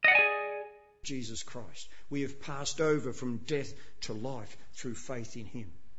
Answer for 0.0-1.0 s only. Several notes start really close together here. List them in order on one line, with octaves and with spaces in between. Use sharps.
D#5 F#5 D5 G#5 G#4